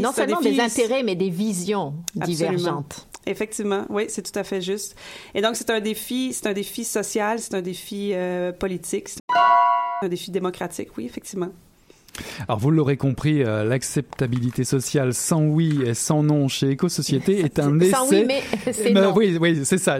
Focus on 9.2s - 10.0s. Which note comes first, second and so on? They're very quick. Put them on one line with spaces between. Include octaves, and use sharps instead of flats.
B5 F#6 F5 C#6